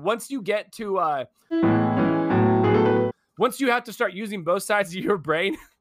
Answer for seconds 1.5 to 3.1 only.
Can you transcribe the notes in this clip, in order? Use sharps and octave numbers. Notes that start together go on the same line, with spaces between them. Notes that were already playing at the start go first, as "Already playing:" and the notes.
Already playing: E4
A2 E3 G#3 B3
E3 G#3 C#4
A2 F#3 B3
A2 F#3 B3 G#4
A4
B4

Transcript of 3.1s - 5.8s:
once you have to start using both sides of your brain,